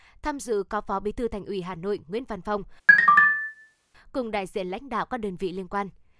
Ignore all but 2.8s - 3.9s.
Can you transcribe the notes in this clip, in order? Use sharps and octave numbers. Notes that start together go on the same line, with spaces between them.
G#6
A#6
D6
A6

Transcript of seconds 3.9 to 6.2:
cùng đại diện lãnh đạo các đơn vị liên quan.